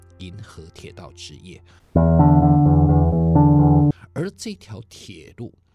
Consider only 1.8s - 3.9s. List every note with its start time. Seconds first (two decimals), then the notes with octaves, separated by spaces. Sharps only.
1.96 E2
2.19 D3
2.42 D3
2.65 E2
2.89 E2
3.12 E2
3.35 D3
3.59 E2